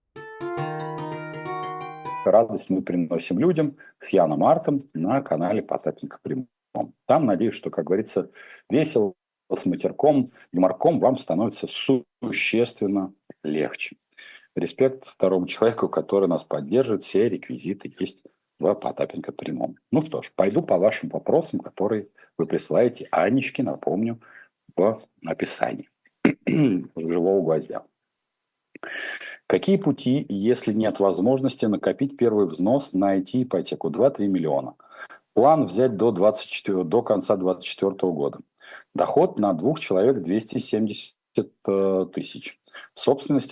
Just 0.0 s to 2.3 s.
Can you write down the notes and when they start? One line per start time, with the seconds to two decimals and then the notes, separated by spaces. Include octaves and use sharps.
0.16 A4
0.41 F4
0.57 D#3
0.79 B5
0.98 D#4
1.12 A#4
1.33 A#4
1.45 F#4
1.63 C6
1.81 G5
2.05 B4